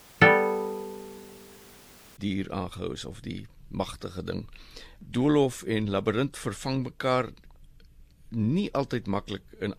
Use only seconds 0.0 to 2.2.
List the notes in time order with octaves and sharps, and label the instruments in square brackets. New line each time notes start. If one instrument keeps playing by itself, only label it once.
[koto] G3 B3 A4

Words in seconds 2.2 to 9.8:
dier aangehou is of die magtige ding. Doolhof en labirint vervang mekaar nie altyd maklik in